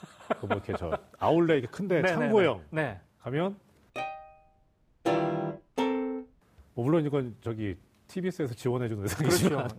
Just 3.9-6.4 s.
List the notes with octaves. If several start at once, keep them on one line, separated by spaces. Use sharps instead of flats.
D#5 G5
D#3 E3 G3 D4 E4 F4
C4 A4 A#4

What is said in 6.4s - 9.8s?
뭐 물론 이건 저기 TBS에서 지원해 주는 의상이지만 그렇죠.